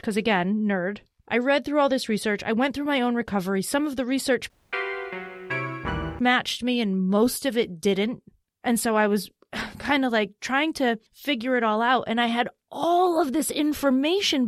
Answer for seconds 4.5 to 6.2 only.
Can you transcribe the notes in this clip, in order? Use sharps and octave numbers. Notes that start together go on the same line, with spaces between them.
F#4 G4 B4 F5 C6
F#3
C3 E4 C#5 D7
A1 D#2 A#2 E3 G3 F#6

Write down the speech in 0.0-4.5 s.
because again, nerd, I read through all this research. I went through my own recovery. Some of the research